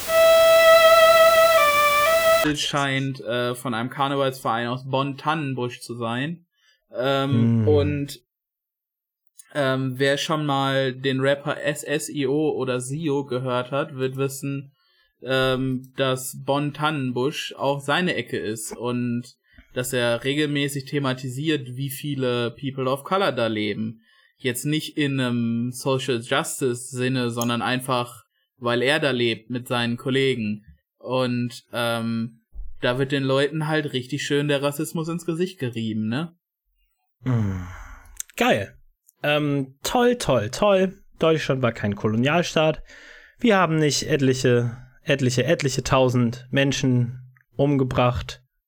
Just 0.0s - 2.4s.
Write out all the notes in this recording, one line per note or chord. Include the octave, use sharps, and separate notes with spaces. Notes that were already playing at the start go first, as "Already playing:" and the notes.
E5
D5
E5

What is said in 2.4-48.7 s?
Bild scheint äh, von einem Karnevalsverein aus Bonn-Tannenbusch zu sein. Ähm, mm. Und ähm, wer schon mal den Rapper SSIO oder SIO gehört hat, wird wissen, ähm, dass Bonn Tannenbusch auch seine Ecke ist und dass er regelmäßig thematisiert, wie viele People of Color da leben. Jetzt nicht in einem Social Justice Sinne, sondern einfach, weil er da lebt mit seinen Kollegen. Und ähm, da wird den Leuten halt richtig schön der Rassismus ins Gesicht gerieben, ne? Mm. Geil. Ähm, toll, toll, toll. Deutschland war kein Kolonialstaat. Wir haben nicht etliche etliche, etliche tausend Menschen umgebracht.